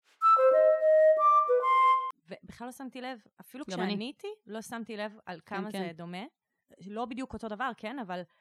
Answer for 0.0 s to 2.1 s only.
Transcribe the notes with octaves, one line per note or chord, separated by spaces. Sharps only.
E6
C5
D#5
D#5
D6
B4
C6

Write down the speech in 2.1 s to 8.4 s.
ובכלל לא שמתי לב, אפילו גם אני. כשעניתי, לא שמתי לב על כמה כן. זה דומה. לא בדיוק אותו דבר, כן, אבל,